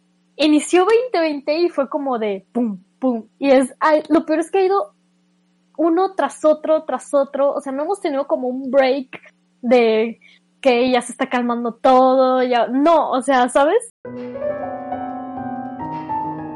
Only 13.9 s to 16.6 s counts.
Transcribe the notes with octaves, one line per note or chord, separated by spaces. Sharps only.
B2 B4
C#5
D5
C4 C#5
F#5
C4 F#5
B2 G5
D#3 A#5
A5
D#3
G#5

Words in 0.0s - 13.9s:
Inició 2020 y fue como de pum, pum. Y es. ay, lo peor es que ha ido uno tras otro, tras otro. O sea, no hemos tenido como un break de que ya se está calmando todo. Ya, no, o sea, ¿sabes?